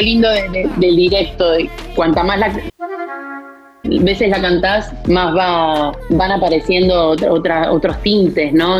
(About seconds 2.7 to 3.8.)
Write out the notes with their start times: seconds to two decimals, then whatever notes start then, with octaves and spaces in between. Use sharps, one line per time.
2.79 F4
2.87 G4
2.96 F4
3.05 C#4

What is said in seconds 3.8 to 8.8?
veces la cantás, más va, van apareciendo otra- otros tintes, ¿no?